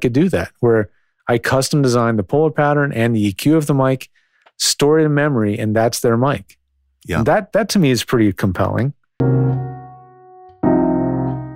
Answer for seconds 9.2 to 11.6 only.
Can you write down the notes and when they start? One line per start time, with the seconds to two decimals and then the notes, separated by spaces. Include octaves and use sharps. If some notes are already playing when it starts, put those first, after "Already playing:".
Already playing: C2 C3 D#3 A#3 C#4 F#4
10.63 C2 C3 F3 D#4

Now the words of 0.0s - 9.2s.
could do that, where I custom designed the polar pattern and the EQ of the mic, store it in memory, and that's their mic. Yeah. And that that to me is pretty compelling.